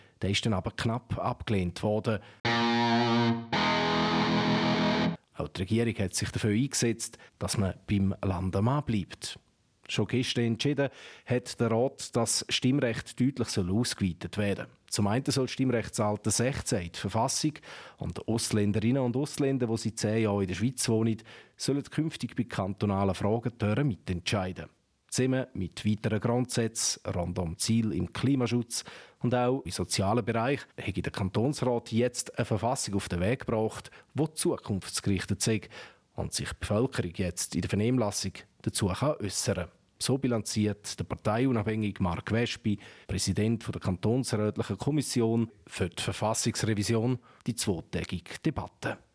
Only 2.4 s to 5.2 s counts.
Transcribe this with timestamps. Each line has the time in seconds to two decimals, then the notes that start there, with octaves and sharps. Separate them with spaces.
2.45 A#2
3.53 E2 G#3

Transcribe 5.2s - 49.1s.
Auch die Regierung hat sich dafür eingesetzt, dass man beim Landemann bleibt. Schon gestern entschieden hat der Rat, dass Stimmrecht deutlich ausgeweitet werden soll. Zum einen soll das Stimmrechtsalter 16 die Verfassung und Ostländerinnen und Ostländer, die seit zehn Jahren in der Schweiz wohnen, sollen künftig bei kantonalen Fragen mitentscheiden. Zusammen mit weiteren Grundsätzen rund um Ziel im Klimaschutz und auch im sozialen Bereich hat der Kantonsrat jetzt eine Verfassung auf den Weg gebracht, die zukunftsgerichtet ist und sich die Bevölkerung jetzt in der Vernehmlassung dazu äußern kann. So bilanziert der parteiunabhängige Mark Wespi, Präsident der Kantonsrätlichen Kommission für die Verfassungsrevision, die zweitägige Debatte.